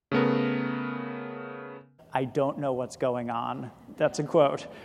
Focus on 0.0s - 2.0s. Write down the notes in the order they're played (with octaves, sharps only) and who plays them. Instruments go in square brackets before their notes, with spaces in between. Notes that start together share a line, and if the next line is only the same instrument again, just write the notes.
[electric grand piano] C#3 A3 B3 A#4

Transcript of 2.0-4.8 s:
I don't know what's going on. That's a quote.